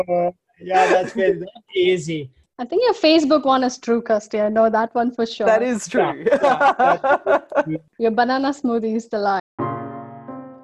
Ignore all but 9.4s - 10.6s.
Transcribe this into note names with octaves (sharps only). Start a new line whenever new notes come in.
A#2 C#3 F4 C6
C4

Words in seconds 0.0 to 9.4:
yeah, that's been easy. I think your Facebook one is true, Kirsty. I know that one for sure. That is true. Yeah, Your banana smoothie is the lie.